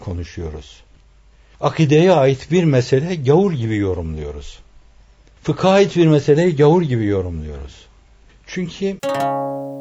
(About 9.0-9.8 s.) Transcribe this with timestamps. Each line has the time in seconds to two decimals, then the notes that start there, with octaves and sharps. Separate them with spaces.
9.03 C#4
9.09 D#4
9.14 C#3
9.20 C#4